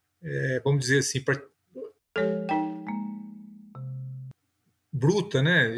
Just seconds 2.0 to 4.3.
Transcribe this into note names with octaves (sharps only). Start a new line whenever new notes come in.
F3 G#3 G4 A4 C#5
D#4 G5
G#3 A#3
C3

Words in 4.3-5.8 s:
bruta, né?